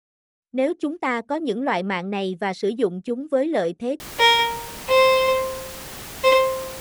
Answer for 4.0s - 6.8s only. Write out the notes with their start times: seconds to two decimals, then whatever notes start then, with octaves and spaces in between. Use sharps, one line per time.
4.19 A#4
4.88 C5
6.23 C5